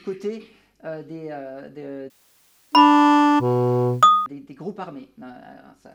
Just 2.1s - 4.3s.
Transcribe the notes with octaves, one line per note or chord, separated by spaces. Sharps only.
D4 B5
B2
D#6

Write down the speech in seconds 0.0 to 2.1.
côté des,